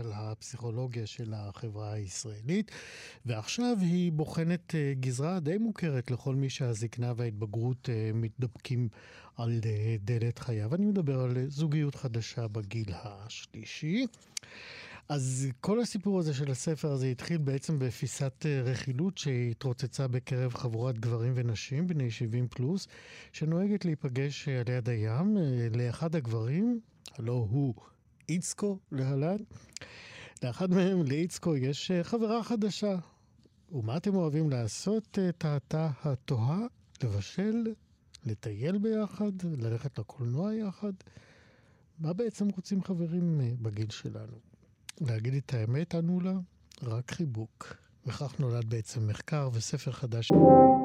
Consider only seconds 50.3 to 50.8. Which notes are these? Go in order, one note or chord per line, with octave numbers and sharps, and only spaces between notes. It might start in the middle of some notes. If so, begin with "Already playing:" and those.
Already playing: F#1 E2 D3 G3
C4